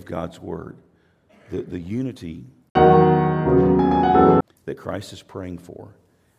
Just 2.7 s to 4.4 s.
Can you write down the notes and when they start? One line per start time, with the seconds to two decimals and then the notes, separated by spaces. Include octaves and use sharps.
2.75 E2 D#3 F#3 F#5
3.45 D#2 C#3 F#3 B3
3.79 G#5
3.91 G#5
4.03 F#5
4.14 F#2 E3 G#3 B3 A4